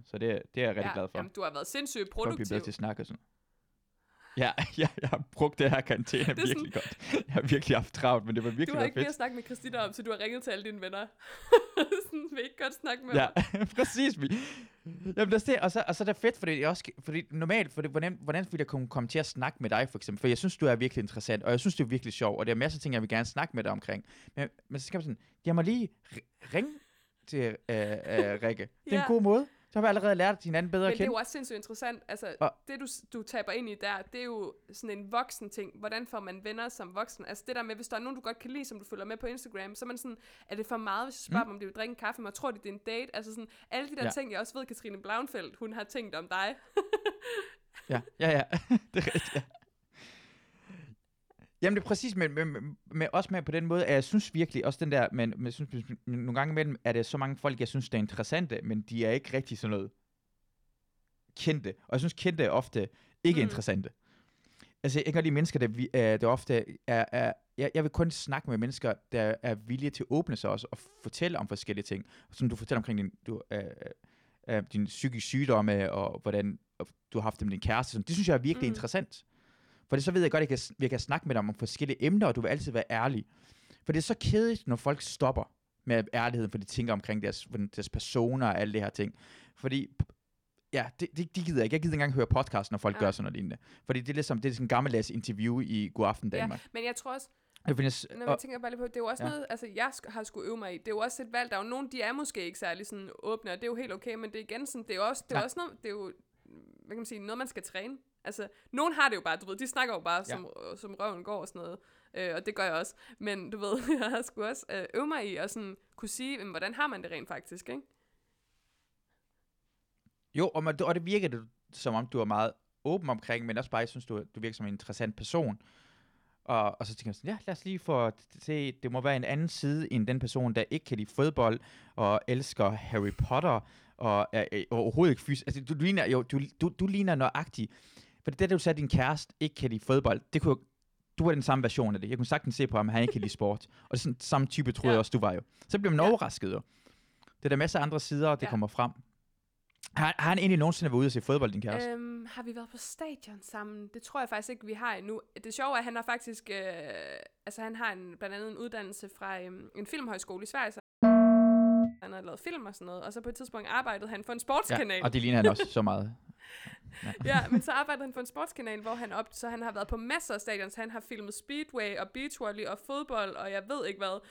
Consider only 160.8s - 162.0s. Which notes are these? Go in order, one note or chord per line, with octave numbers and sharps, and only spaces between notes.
A#3 E5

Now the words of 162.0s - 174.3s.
han har lavet film og sådan noget. Og så på et tidspunkt arbejdede han for en sportskanal. Ja, og det ligner han også så meget. ja, men så arbejdede han for en sportskanal, hvor han op, så han har været på masser af stadions. Han har filmet Speedway og beachvolley og fodbold, og jeg ved ikke hvad.